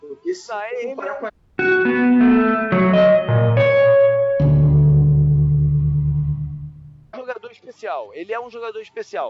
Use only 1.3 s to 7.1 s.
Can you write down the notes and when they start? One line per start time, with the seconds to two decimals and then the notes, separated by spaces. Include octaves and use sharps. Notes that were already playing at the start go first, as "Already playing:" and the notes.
1.59 F#4
1.85 B3
2.21 A3
2.72 F#3
2.93 D#5
3.28 A#2
3.57 C#5
4.40 D#1 D2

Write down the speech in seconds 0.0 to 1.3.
Porque se Não, ele é um a...